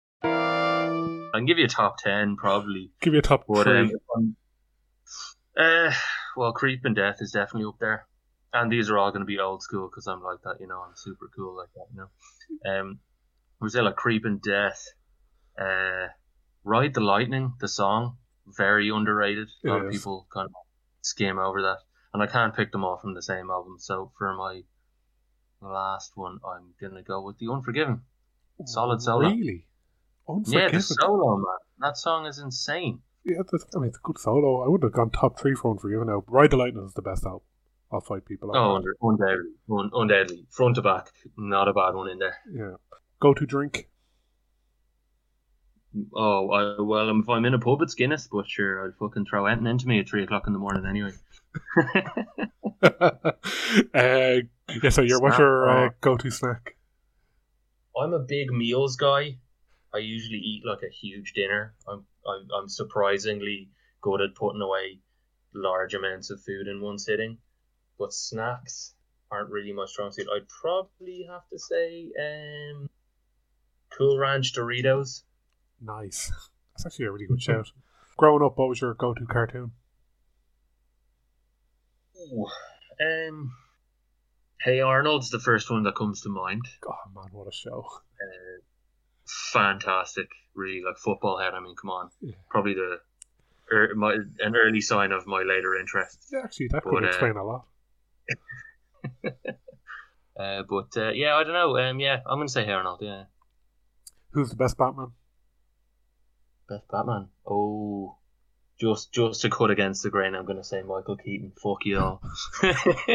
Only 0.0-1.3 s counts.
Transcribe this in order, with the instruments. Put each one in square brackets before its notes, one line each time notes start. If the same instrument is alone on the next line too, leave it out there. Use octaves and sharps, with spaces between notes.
[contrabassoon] E3 [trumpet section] C4 F5 [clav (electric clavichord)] E4 A#4 [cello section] D5